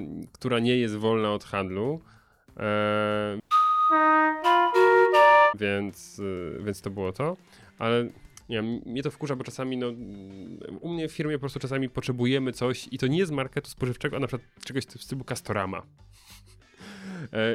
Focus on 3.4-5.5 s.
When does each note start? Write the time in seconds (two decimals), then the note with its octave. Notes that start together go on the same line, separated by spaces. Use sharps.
3.51 D#6
3.92 D#4
4.44 F4 B5
4.74 F#4 A#4
5.14 D5 A#5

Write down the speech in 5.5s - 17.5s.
więc, y, więc to było to. Ale nie wiem, mnie to wkurza, bo czasami no, u mnie w firmie po prostu czasami potrzebujemy coś i to nie z marketu spożywczego, a na przykład czegoś w stylu Castorama. E,